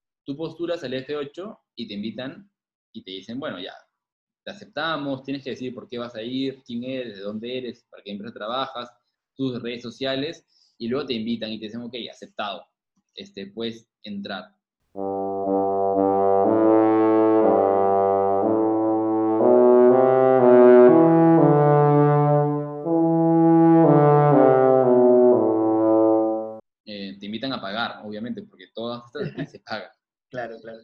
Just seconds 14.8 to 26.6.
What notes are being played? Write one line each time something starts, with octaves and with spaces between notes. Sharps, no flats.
G2
G2
G2
A2
G2
A2
B2
C3
B2
E3
D3
E3
D3
C3
B2
A2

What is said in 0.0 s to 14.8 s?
Tú postulas al F8 y te invitan y te dicen, bueno, ya, te aceptamos, tienes que decir por qué vas a ir, quién eres, de dónde eres, para qué empresa trabajas, tus redes sociales, y luego te invitan y te dicen, ok, aceptado, este, puedes entrar.